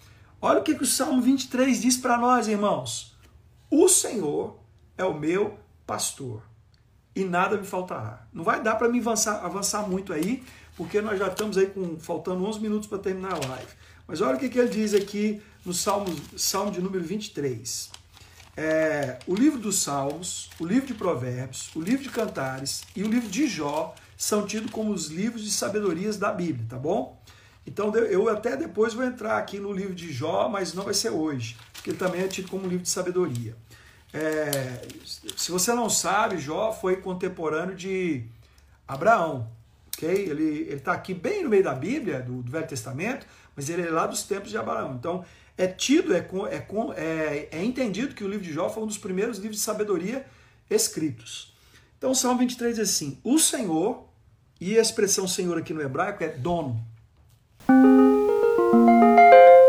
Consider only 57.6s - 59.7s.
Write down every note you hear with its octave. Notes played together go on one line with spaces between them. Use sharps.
C4
G#4
G#4
G#4
A#4
A#4
F4
A#3
F5
G#4
F5
C5
C5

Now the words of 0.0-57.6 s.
Olha o que, que o Salmo 23 diz para nós, irmãos. O Senhor é o meu pastor e nada me faltará. Não vai dar para me avançar, avançar muito aí, porque nós já estamos aí com faltando 11 minutos para terminar a live. Mas olha o que, que ele diz aqui no Salmo, Salmo de número 23. É, o livro dos Salmos, o livro de Provérbios, o livro de Cantares e o livro de Jó são tidos como os livros de sabedorias da Bíblia, tá bom? Então eu até depois vou entrar aqui no livro de Jó, mas não vai ser hoje, porque também é tido como livro de sabedoria. É, se você não sabe, Jó foi contemporâneo de Abraão. Okay? Ele está aqui bem no meio da Bíblia, do, do, Velho Testamento, mas ele é lá dos tempos de Abraão. Então, é tido, é, é, é, é entendido que o livro de Jó foi um dos primeiros livros de sabedoria escritos. Então, o Salmo 23 diz assim: O Senhor, e a expressão Senhor aqui no hebraico é dono.